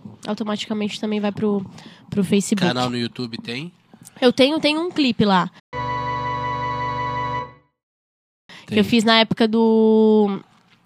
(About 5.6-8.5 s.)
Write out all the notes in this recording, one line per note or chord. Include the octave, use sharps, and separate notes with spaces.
D2 B2 B4 B5 C#6